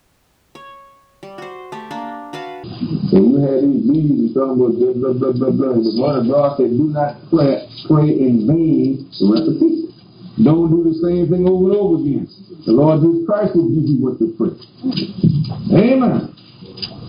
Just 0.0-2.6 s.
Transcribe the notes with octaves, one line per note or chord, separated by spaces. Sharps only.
C#5
G3
F#4 C5
A3 G4
A#3 D4
F#4 B4 F5 A5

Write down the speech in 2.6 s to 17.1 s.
So we had these leaders talking about blah, blah, blah, blah, blah. The word of God said, do not pray, pray in vain repetition. Don't do the same thing over and over again. The Lord Jesus Christ will give you what to pray. Amen.